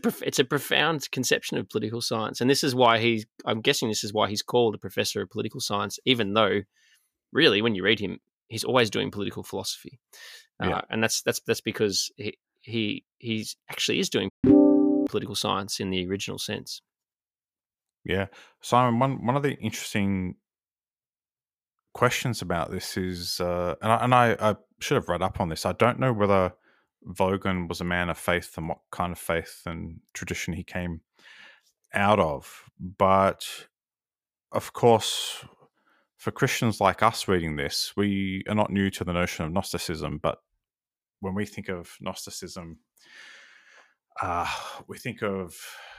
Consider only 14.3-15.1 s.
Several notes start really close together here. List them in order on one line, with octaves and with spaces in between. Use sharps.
C4 G4 D4